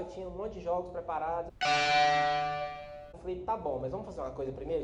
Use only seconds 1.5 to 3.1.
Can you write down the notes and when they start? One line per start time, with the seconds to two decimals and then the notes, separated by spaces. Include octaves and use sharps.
1.63 D5 F#5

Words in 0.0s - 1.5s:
Eu tinha um monte de jogos preparados.